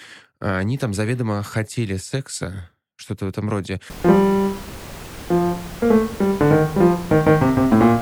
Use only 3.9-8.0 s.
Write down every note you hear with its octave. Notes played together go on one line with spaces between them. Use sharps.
F3
G3
F3
A#3
A3
G3
D3
D#3
G3
F3
D#3
D#3
C3
C3
A2
A#2